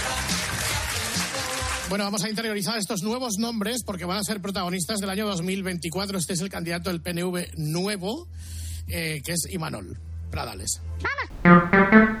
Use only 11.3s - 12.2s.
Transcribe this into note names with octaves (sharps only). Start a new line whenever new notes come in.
F3
G3
A3